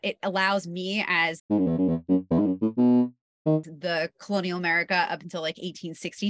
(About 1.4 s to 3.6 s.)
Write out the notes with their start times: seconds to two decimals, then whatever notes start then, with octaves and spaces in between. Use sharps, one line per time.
1.50 G#2
1.58 F#2
1.67 E2
1.78 F#2
1.88 E2
2.09 F#2
2.31 E2
2.39 G#2
2.46 F#2
2.62 A2
2.77 B2
3.46 D#3